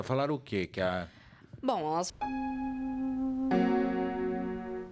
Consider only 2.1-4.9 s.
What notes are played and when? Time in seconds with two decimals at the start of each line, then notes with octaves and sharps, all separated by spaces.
2.21 C4 G#5
3.51 F#3 A#3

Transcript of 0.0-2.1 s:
falar o quê? Que a... Bom, elas